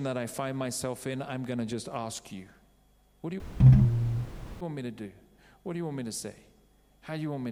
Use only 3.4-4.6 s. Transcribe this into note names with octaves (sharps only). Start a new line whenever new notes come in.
C3
A#3
G#3
A#2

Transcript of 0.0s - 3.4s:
that I find myself in, I'm going to just ask you, what do you